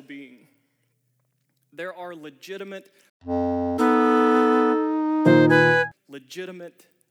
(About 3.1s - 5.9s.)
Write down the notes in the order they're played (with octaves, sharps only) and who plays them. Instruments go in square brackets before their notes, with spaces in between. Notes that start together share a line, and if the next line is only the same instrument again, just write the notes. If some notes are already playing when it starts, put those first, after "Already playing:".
[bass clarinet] F2
[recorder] B3 [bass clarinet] D#4 [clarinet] A4
[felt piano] A#2 D#3 [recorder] C5
[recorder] B4 [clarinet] G#5